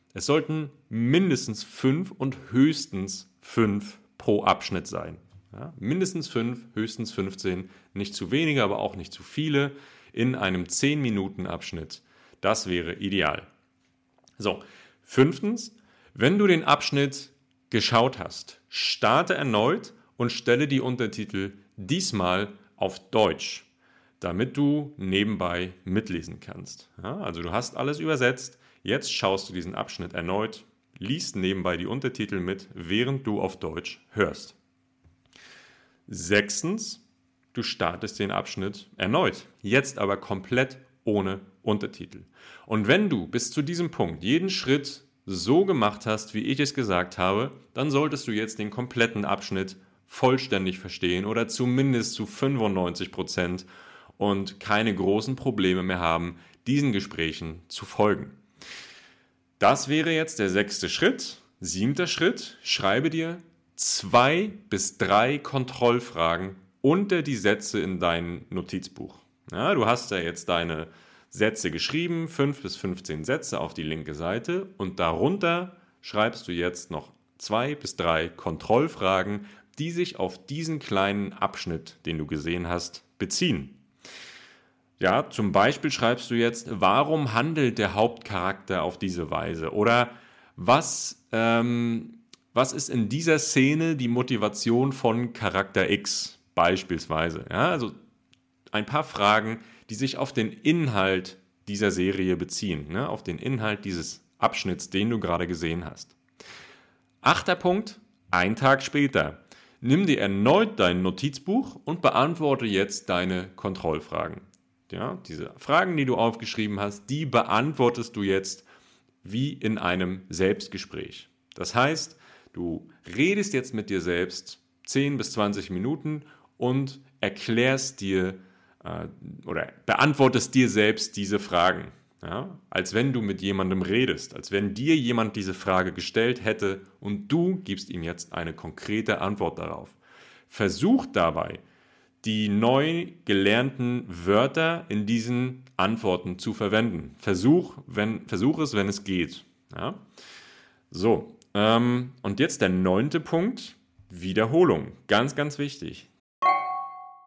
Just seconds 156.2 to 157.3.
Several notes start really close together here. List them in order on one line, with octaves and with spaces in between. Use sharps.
C#6 F#5 G5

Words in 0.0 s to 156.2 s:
Es sollten mindestens fünf und höchstens fünf pro Abschnitt sein. Ja, mindestens fünf, höchstens 15, nicht zu wenige, aber auch nicht zu viele in einem 10-Minuten-Abschnitt. Das wäre ideal. So, fünftens, wenn du den Abschnitt geschaut hast, starte erneut und stelle die Untertitel diesmal auf Deutsch, damit du nebenbei mitlesen kannst. Ja, also du hast alles übersetzt, jetzt schaust du diesen Abschnitt erneut, liest nebenbei die Untertitel mit, während du auf Deutsch hörst. Sechstens, du startest den Abschnitt erneut, jetzt aber komplett ohne Untertitel. Und wenn du bis zu diesem Punkt jeden Schritt so gemacht hast, wie ich es gesagt habe, dann solltest du jetzt den kompletten Abschnitt vollständig verstehen oder zumindest zu 95 Prozent und keine großen Probleme mehr haben, diesen Gesprächen zu folgen. Das wäre jetzt der sechste Schritt. Siebter Schritt, schreibe dir zwei bis drei Kontrollfragen unter die Sätze in dein Notizbuch. Ja, du hast ja jetzt deine Sätze geschrieben, fünf bis 15 Sätze auf die linke Seite und darunter schreibst du jetzt noch zwei bis drei Kontrollfragen, die sich auf diesen kleinen Abschnitt, den du gesehen hast, beziehen. Ja, zum Beispiel schreibst du jetzt, warum handelt der Hauptcharakter auf diese Weise? Oder was ähm, was ist in dieser Szene die Motivation von Charakter X beispielsweise? Ja, also ein paar Fragen, die sich auf den Inhalt dieser Serie beziehen, ne? auf den Inhalt dieses Abschnitts, den du gerade gesehen hast. Achter Punkt, ein Tag später. Nimm dir erneut dein Notizbuch und beantworte jetzt deine Kontrollfragen. Ja, diese Fragen, die du aufgeschrieben hast, die beantwortest du jetzt wie in einem Selbstgespräch. Das heißt, Du redest jetzt mit dir selbst 10 bis 20 Minuten und erklärst dir äh, oder beantwortest dir selbst diese Fragen. Ja? Als wenn du mit jemandem redest, als wenn dir jemand diese Frage gestellt hätte und du gibst ihm jetzt eine konkrete Antwort darauf. Versuch dabei, die neu gelernten Wörter in diesen Antworten zu verwenden. Versuch, wenn, versuch es, wenn es geht. Ja? So, ähm, und jetzt der neunte Punkt, Wiederholung. Ganz, ganz wichtig.